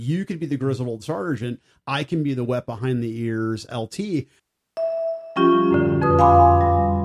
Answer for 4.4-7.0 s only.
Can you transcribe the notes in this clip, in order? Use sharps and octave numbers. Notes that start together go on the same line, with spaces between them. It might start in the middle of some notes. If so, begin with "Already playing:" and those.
E5
F3 G3 C#4 F4 G4
F#2 A2 D3
F2 B4 D#6
F5 G#5 B5 C6 D6
G3